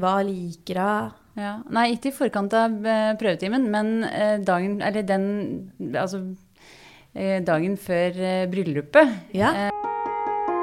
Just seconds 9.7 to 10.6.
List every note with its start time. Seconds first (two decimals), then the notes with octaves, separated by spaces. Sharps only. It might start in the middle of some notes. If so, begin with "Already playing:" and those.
Already playing: G#4
9.84 A#4
10.06 G#4
10.26 G#4
10.48 F4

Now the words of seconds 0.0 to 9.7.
Hva liker hun? Ja. Nei, ikke i forkant av eh, prøvetimen, men eh, dagen Eller den Altså eh, dagen før eh, bryllupet, Ja.